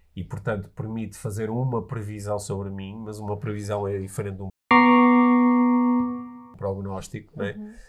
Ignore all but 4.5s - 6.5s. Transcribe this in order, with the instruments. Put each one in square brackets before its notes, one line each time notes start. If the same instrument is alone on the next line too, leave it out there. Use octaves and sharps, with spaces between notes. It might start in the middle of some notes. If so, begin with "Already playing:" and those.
[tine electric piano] B3 A#5 C#6 D6 C7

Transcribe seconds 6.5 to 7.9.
prognóstico, não é? Uhum.